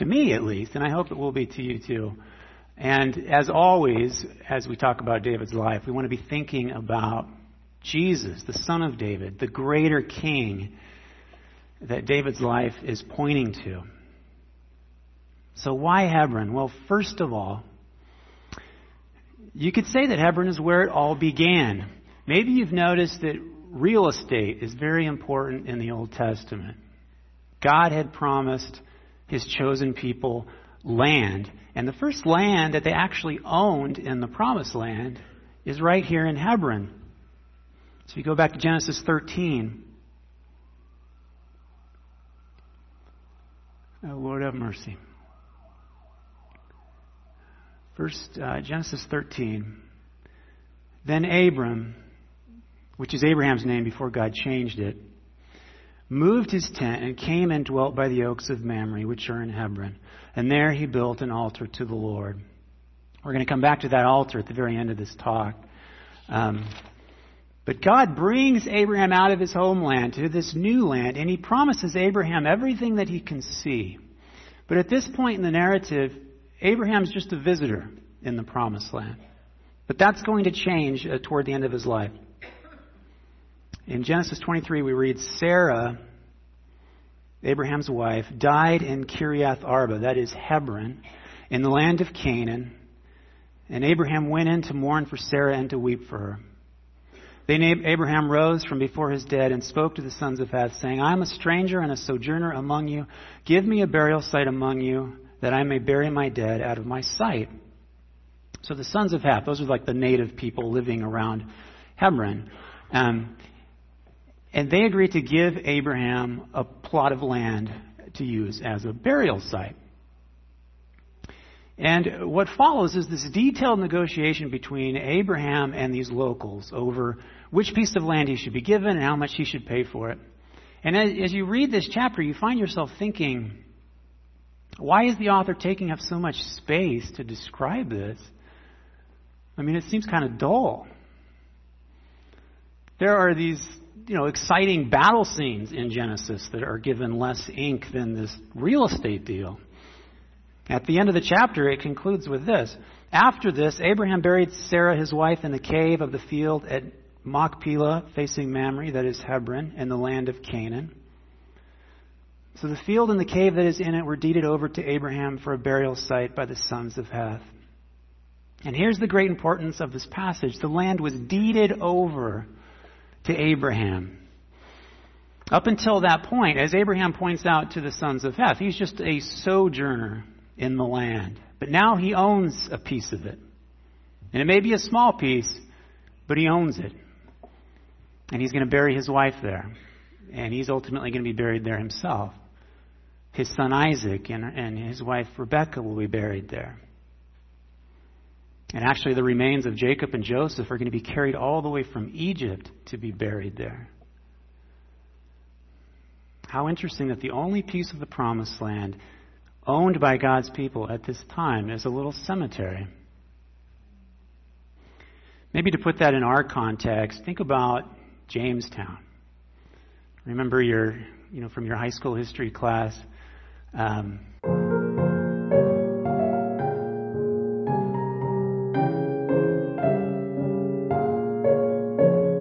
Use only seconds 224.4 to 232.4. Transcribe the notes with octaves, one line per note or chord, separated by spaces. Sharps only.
A#2 F3 G#3 C5
A#4
A#2 F3 G#3 C5
A#2 G3 C#5
A#2 G3 F5
E5
F5
A#2 G#3 G5
A#2 G#3
C3 G3 G#5
A#5
C3 G3 A#5
C#3 E3 G#3 G5
C#3 E3 G#3 C5
F5
C#3 G3 E5
C#3 G3
A#2 G#3 F5
A#2 G#3 C#5
C#3 F3 G#3 C#5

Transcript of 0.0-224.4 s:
me at least, and I hope it will be to you too. And as always, as we talk about David's life, we want to be thinking about Jesus, the son of David, the greater king that David's life is pointing to. So why Hebron? Well, first of all, you could say that Hebron is where it all began. Maybe you've noticed that real estate is very important in the Old Testament. God had promised his chosen people land. And the first land that they actually owned in the promised land is right here in Hebron. So you go back to Genesis 13. Oh, Lord have mercy. First, uh, Genesis 13. Then Abram, which is Abraham's name before God changed it, moved his tent and came and dwelt by the oaks of Mamre, which are in Hebron. And there he built an altar to the Lord. We're going to come back to that altar at the very end of this talk. Um, but God brings Abraham out of his homeland to this new land, and he promises Abraham everything that he can see. But at this point in the narrative, Abraham's just a visitor in the promised land. But that's going to change uh, toward the end of his life. In Genesis 23, we read Sarah, Abraham's wife, died in Kiriath Arba, that is Hebron, in the land of Canaan. And Abraham went in to mourn for Sarah and to weep for her. Then Abraham rose from before his dead and spoke to the sons of Heth, saying, I am a stranger and a sojourner among you. Give me a burial site among you, that I may bury my dead out of my sight. So the sons of Heth, those are like the native people living around Hebron. Um, and they agreed to give Abraham a plot of land to use as a burial site. And what follows is this detailed negotiation between Abraham and these locals over which piece of land he should be given and how much he should pay for it. And as, you read this chapter, you find yourself thinking, why is the author taking up so much space to describe this? I mean, it seems kind of dull. There are these, you know, exciting battle scenes in Genesis that are given less ink than this real estate deal. At the end of the chapter, it concludes with this. After this, Abraham buried Sarah, his wife, in the cave of the field at Machpelah, facing Mamre, that is Hebron, in the land of Canaan. So the field and the cave that is in it were deeded over to Abraham for a burial site by the sons of Heth. And here's the great importance of this passage. The land was deeded over to Abraham. Up until that point, as Abraham points out to the sons of Heth, he's just a sojourner in the land. But now he owns a piece of it. And it may be a small piece, but he owns it. And he's going to bury his wife there. And he's ultimately going to be buried there himself. His son Isaac and, and his wife Rebekah will be buried there. And actually, the remains of Jacob and Joseph are going to be carried all the way from Egypt to be buried there. How interesting that the only piece of the promised land owned by God's people at this time is a little cemetery. Maybe to put that in our context, think about Jamestown. Remember your, you know, from your high school history class, um,